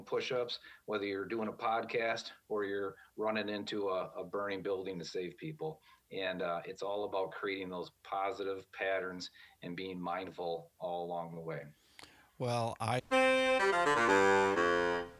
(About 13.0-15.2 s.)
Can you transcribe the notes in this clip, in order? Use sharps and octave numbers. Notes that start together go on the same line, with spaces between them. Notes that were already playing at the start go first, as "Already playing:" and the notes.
C4
G3
F3
D3
A#2
G2
F2